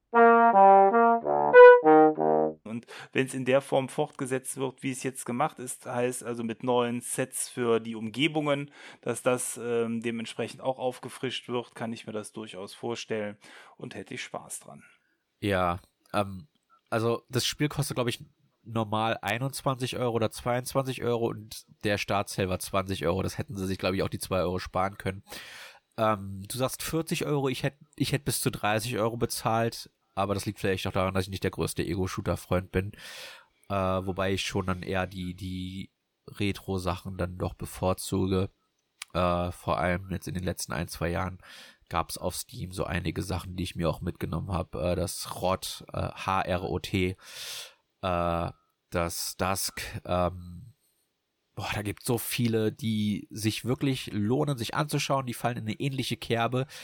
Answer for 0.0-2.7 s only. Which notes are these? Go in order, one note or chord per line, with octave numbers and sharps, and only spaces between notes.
A#3
G3
A#3
D2
B4
D#3
D#2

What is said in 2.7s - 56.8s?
Und wenn es in der Form fortgesetzt wird, wie es jetzt gemacht ist, heißt also mit neuen Sets für die Umgebungen, dass das ähm, dementsprechend auch aufgefrischt wird, kann ich mir das durchaus vorstellen und hätte ich Spaß dran. Ja, ähm, also das Spiel kostet, glaube ich, normal 21 Euro oder 22 Euro und der Startsale war 20 Euro. Das hätten sie sich, glaube ich, auch die 2 Euro sparen können. Ähm, du sagst 40 Euro, ich hätte ich hätte bis zu 30 Euro bezahlt, aber das liegt vielleicht auch daran, dass ich nicht der größte Ego-Shooter-Freund bin. Äh, wobei ich schon dann eher die, die Retro-Sachen dann doch bevorzuge. Äh, vor allem jetzt in den letzten ein, zwei Jahren gab es auf Steam so einige Sachen, die ich mir auch mitgenommen habe. Äh, das ROT, äh, H-R-O-T, äh, das Dusk, ähm, boah, da gibt so viele, die sich wirklich lohnen, sich anzuschauen. Die fallen in eine ähnliche Kerbe,